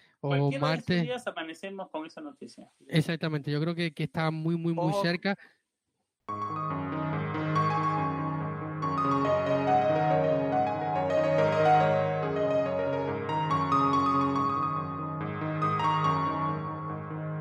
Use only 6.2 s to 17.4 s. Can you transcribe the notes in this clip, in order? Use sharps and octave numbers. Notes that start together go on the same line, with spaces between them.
G#2 C#6
C#6
D#3
D#6
F#2
D#3
G#2
D#3
G#2 C#6
G#5
D#3
C#6
F#2
D#3
G#2
D#3
F#2 C#6
D#6
C#3
C#6
F#2 D#5
C#3 D#5
G#2 F#5
D#5
D#3
A#4
F#2 C#5
D#5
C#3
G#2 F#5
G#5
D#3
A#4
F#2 C#5
D#5
D#3
C#5
G#2 A#4
D#5
D#3
F#5
G#2 C#5
D#3
F#2 G#4
D#5
C#3
D#5
F#2 C#5
A#4
C#3
A#4
G#2
D#3 A#5
F#2 C#6
C#3 D#6
F#2 C#6
D#6
C#3
C#6
G#2 C#6
D#6
D#3
D#6
F#2
D#3
G#2
D#3
G#2 D#6
A#5
D#3 C#6
F#2 C#6
D#3
G#2
D#3
G#2
D#3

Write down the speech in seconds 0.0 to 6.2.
o martes. días amanecemos con esa noticia. Exactamente, yo creo que, que está muy, muy, muy cerca.